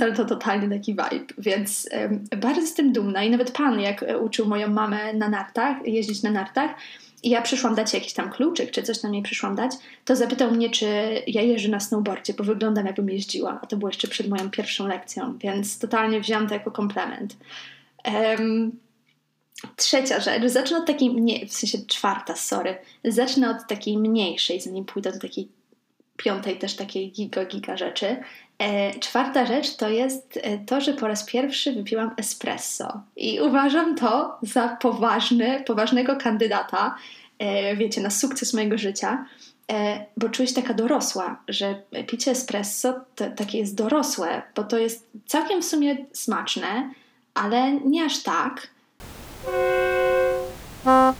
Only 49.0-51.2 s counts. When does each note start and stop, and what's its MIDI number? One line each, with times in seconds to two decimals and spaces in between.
49.45 50.51 66
49.45 50.51 72
50.86 51.09 60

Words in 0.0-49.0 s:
ale to totalnie taki vibe, więc bardzo jestem dumna i nawet pan, jak uczył moją mamę na nartach, jeździć na nartach, i ja przyszłam dać jakiś tam kluczyk, czy coś tam jej przyszłam dać, to zapytał mnie, czy ja jeżdżę na snowboardzie, bo wyglądam jakbym jeździła. A to było jeszcze przed moją pierwszą lekcją, więc totalnie wziąłam to jako komplement. Um, trzecia rzecz, zacznę od takiej mniej, w sensie czwarta, sorry. Zacznę od takiej mniejszej, zanim pójdę do takiej piątej też takiej giga, giga rzeczy. E, czwarta rzecz to jest e, to, że po raz pierwszy wypiłam espresso i uważam to za poważny, poważnego kandydata, e, wiecie, na sukces mojego życia, e, bo czuję się taka dorosła, że picie espresso to, takie jest dorosłe, bo to jest całkiem w sumie smaczne, ale nie aż tak.